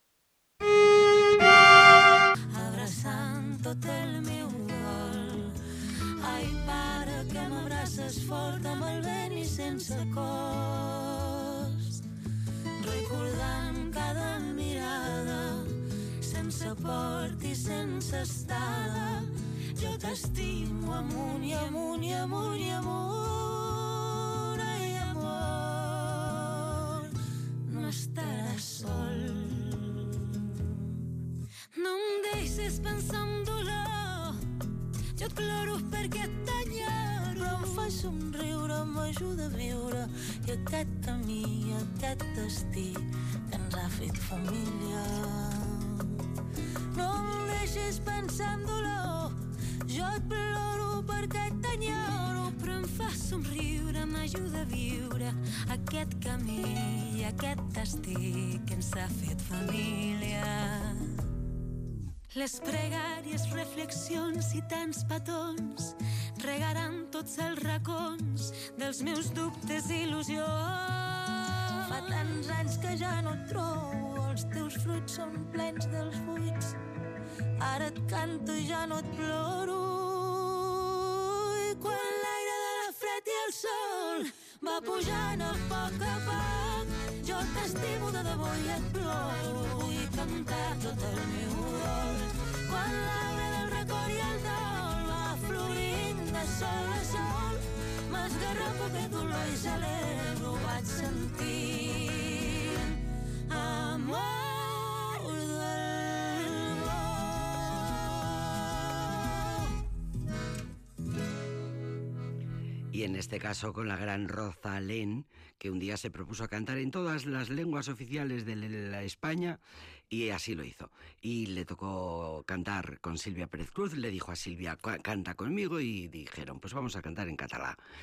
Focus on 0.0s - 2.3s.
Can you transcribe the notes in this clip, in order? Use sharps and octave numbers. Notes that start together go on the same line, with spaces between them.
G#4
G4 F5